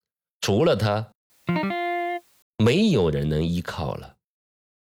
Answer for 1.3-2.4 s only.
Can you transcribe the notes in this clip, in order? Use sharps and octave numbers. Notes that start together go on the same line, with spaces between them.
F3
D#4
G3
F4